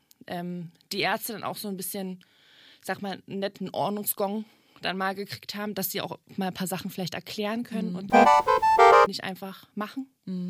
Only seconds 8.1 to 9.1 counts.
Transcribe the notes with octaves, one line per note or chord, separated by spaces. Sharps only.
G#3 A#3 B3 G5
D5 F#5 A5 B5
A4 B4 C5
A5
G4 A4 A#4 F5
G#4 A#4 C5 D5